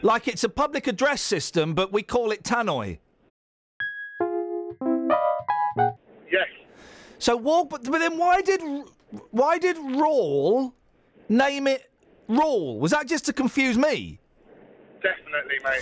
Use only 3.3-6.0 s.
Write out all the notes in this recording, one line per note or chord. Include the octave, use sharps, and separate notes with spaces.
G#6
F4 G#4
C4 E4
D5 D#5 F5 B5
G#5 B5
A#2 G#4 F#5 G5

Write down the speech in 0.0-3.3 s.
Like it's a public address system, but we call it tannoy.